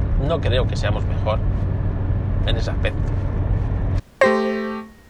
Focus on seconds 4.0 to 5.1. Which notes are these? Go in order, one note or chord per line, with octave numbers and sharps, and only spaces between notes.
A3 G4 C5 A#6